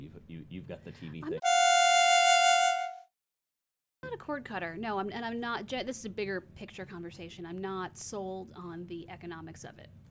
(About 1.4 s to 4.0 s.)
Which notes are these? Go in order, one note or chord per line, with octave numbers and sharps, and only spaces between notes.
F5 F#5